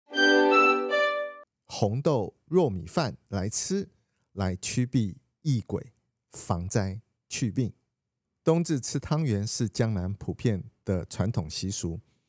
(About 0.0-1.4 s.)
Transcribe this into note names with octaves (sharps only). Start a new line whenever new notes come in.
B3 D4 G4 G6
E6
D5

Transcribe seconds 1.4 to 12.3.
红豆糯米饭来吃，来驱避异鬼，防灾祛病。冬至吃汤圆是江南普遍的传统习俗，